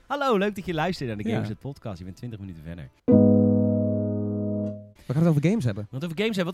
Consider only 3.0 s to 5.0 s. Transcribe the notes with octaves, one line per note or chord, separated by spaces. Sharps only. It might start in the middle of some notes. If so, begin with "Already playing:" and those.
G#2 B3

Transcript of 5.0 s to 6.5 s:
We gaan het over games hebben. Want over games hebben.